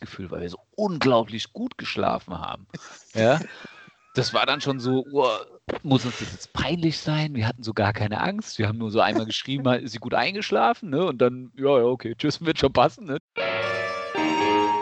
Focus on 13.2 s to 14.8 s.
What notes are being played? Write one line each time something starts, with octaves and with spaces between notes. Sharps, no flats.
A#4 C#5 E5
D5
D#4 G4 A#5
D#4 G#4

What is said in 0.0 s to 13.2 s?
gefühlt, weil wir so unglaublich gut geschlafen haben. Ja. Das war dann schon so, oh, muss uns das jetzt peinlich sein? Wir hatten so gar keine Angst. Wir haben nur so einmal geschrieben, ist sie gut eingeschlafen, ne? Und dann, ja, ja, okay, tschüss, wird schon passen, ne?